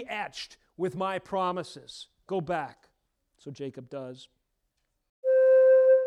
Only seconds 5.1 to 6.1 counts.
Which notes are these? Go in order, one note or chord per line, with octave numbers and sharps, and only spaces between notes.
C5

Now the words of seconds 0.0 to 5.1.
etched with my promises. Go back. So Jacob does.